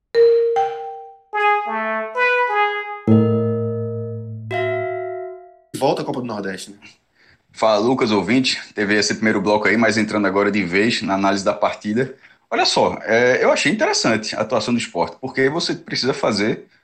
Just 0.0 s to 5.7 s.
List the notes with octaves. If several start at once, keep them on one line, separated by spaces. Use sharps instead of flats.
A#4
G5
G#4
A3
B4
G#4
A2 A#4 D#5
F#4 E5 F5